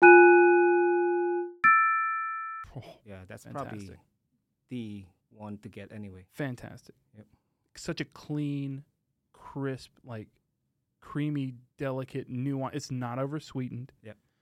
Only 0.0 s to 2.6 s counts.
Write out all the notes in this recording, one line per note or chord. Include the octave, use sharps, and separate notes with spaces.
F4 G#5 F#6 D#7
E6 A6 D7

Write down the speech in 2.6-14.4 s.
Oh, Yeah, that's Fantastic. probably the one to get anyway. fantastic. Yep. Such a clean, crisp, like creamy, delicate, nuance. It's not oversweetened. Yep.